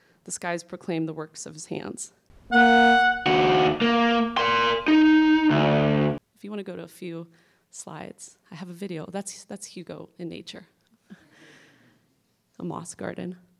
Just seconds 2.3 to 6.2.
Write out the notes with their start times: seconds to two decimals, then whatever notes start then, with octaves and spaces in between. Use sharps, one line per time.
2.52 A#3 F#5
3.26 D#2 F#4
3.82 A#3
4.37 A#4 C6
4.88 D#4
5.50 D2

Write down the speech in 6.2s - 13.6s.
If you want to go to a few slides. I have a video. That's, that's Hugo in nature. a moss garden.